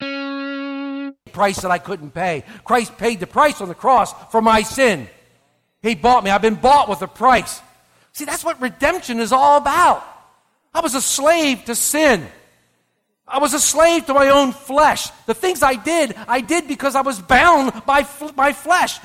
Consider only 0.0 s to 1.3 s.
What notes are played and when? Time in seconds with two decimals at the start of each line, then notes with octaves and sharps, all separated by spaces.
0.02 C#4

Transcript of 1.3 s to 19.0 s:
price that I couldn't pay. Christ paid the price on the cross for my sin. He bought me. I've been bought with a price. See, that's what redemption is all about. I was a slave to sin. I was a slave to my own flesh. The things I did, I did because I was bound by my flesh,